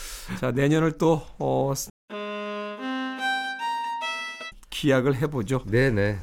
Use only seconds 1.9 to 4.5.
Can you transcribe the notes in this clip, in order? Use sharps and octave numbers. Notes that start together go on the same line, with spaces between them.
G#3
C4
G5
A#5
E5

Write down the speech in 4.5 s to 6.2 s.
기약을 해보죠. 네네.